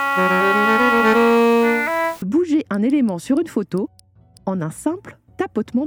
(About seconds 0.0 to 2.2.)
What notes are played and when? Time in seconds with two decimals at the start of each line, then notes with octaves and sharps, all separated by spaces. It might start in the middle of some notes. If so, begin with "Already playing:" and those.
Already playing: C#4
0.17 F#3
0.30 F#3
0.41 G3
0.54 G#3
0.66 A3
0.79 B3
0.91 A#3
1.03 A3
1.15 A#3
1.63 D4
1.87 E4